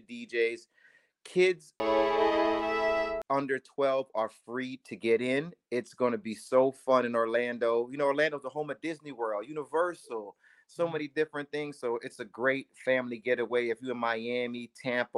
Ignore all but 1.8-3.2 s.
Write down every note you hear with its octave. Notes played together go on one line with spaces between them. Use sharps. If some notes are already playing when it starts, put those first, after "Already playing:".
Already playing: A3 E4 G#4 C#5
D#5
E5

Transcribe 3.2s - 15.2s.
under 12 are free to get in. It's going to be so fun in Orlando. You know, Orlando's the home of Disney World, Universal, so mm-hmm. many different things. So it's a great family getaway. If you're in Miami, Tampa,